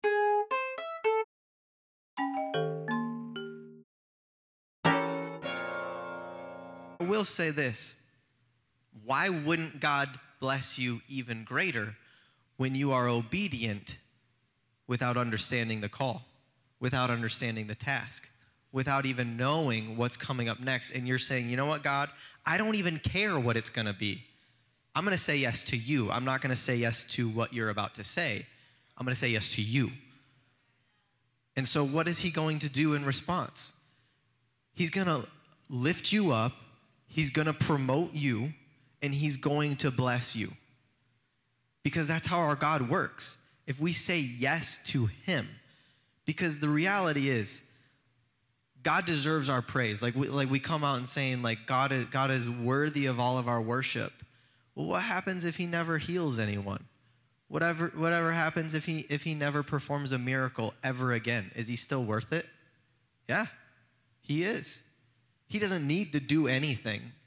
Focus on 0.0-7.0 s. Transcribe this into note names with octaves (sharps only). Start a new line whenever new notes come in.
G#4
C5
E5
A4
C#4 G5 G#5 B5
D#5 G5
D#3 G4 A4 F5
A#3 C6
G4
E3 C#4 E4 G4 A4 A#4
F2 A#2 C#5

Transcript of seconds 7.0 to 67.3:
will say this why wouldn't God bless you even greater when you are obedient without understanding the call, without understanding the task, without even knowing what's coming up next? And you're saying, you know what, God, I don't even care what it's going to be. I'm going to say yes to you. I'm not going to say yes to what you're about to say. I'm going to say yes to you. And so, what is he going to do in response? He's going to lift you up, He's going to promote you, and He's going to bless you. Because that's how our God works. If we say yes to Him, because the reality is, God deserves our praise. Like we, like we come out and saying like God is, God is worthy of all of our worship. Well, what happens if he never heals anyone? Whatever whatever happens if he if he never performs a miracle ever again, is he still worth it? Yeah. He is. He doesn't need to do anything.